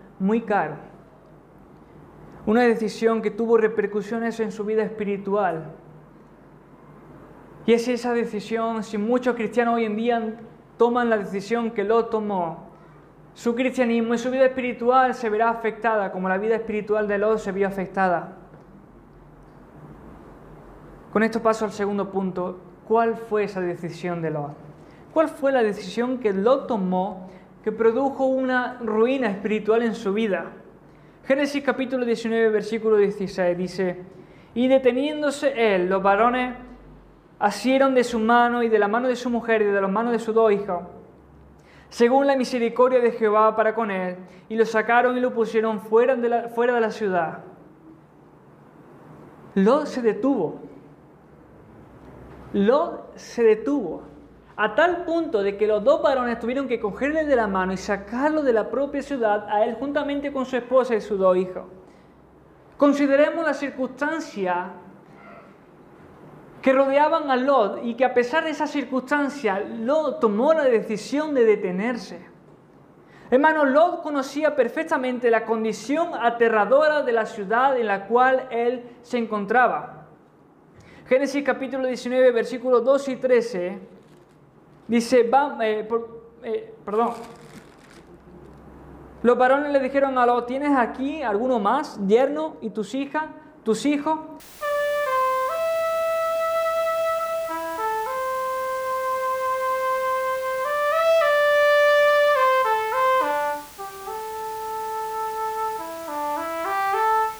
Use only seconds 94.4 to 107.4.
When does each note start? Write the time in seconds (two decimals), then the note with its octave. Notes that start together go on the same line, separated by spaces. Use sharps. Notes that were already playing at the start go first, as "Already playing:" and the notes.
94.63 D5
95.06 C5
95.49 E5
97.21 E5
97.49 E4
97.78 A4
98.07 C5
100.65 D5
100.92 E5
101.21 D5
102.36 C5
102.65 A4
102.93 C5
103.22 D4
103.79 G4
104.08 A4
105.79 E4
106.08 D4
106.37 E4
106.65 G4
106.94 A4